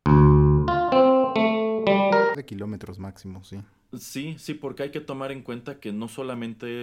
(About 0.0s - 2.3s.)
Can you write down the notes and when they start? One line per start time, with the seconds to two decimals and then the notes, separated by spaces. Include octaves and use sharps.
0.06 D2
0.68 F4
0.92 C4
1.36 A3
1.87 G3
2.12 A#4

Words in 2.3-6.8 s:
de kilómetros máximo, sí. Sí, sí, porque hay que tomar en cuenta que no solamente